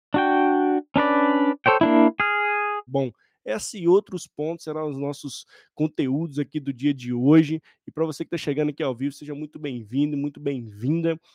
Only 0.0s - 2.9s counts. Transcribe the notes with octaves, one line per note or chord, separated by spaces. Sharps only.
D4 F#4 G5
C#4 D4 B4 D5
A4 C5 C#5 G5
A#3 D4 E4
G#4 F6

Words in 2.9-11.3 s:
Bom, essa e outros pontos serão os nossos conteúdos aqui do dia de hoje. E para você que está chegando aqui ao vivo, seja muito bem-vindo, muito bem-vinda.